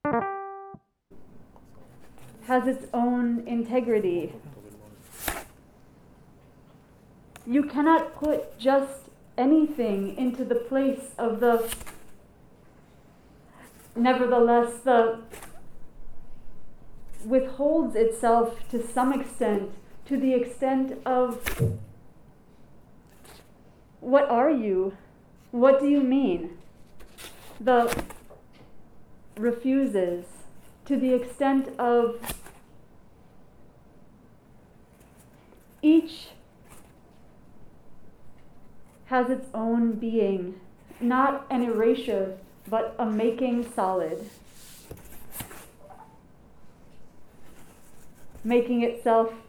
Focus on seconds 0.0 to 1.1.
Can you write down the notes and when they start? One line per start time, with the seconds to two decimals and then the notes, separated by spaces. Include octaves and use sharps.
0.05 D4
0.13 A#3
0.21 G4